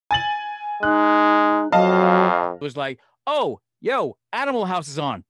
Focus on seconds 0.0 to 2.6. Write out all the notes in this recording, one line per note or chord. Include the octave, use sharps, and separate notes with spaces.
G#5 A6 F#7
G#3 D#4 F#6
F2 F#3 D#5 F5 A5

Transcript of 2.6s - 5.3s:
was like, "Oh, yo, Animal House is on.